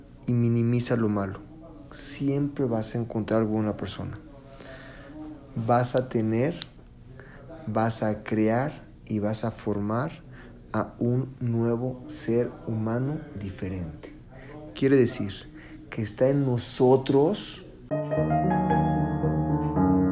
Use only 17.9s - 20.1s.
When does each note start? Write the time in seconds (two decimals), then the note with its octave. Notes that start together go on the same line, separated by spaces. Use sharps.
17.91 D3 D#5
18.11 D#5
18.17 D#2
18.30 F5
18.44 F#3
18.50 G#5
18.70 D#2 G#5
18.96 D3
19.23 D#2
19.49 D3
19.76 F#2